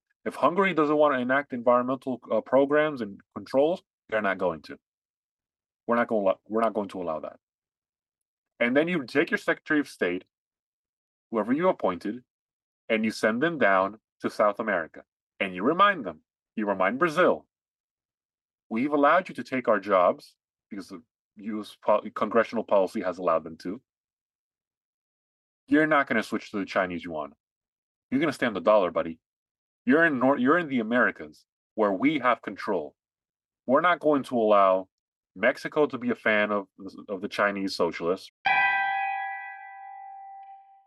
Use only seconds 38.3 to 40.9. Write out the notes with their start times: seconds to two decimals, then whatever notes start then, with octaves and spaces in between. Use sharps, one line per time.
38.46 G5 G#5 B5